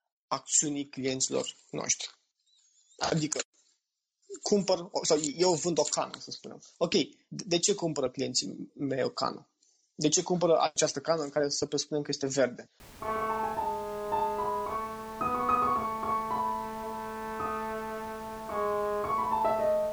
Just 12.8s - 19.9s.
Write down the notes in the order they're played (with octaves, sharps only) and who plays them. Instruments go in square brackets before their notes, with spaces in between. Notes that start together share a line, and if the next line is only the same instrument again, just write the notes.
[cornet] A3 [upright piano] C#6
[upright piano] C#6
A5
G#5
[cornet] G#3 [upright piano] A5
[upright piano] A5
B5
[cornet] A3 [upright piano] C#6
[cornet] B3 [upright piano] D#6
[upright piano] C#6
D#6
C#6
[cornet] A3 [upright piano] C#6
[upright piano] C#6
B5
[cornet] A3
[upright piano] D#6
[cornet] G#3 [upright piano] C#6
[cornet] A3 [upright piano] C#6
[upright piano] B5
A5
E5
D#5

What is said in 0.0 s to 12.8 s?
acțiunii clienților noștri. Adică, cumpăr, sau eu vând o cană, să spunem. Ok, de ce cumpără clienții mei o cană? De ce cumpără această cană în care să presupunem că este verde?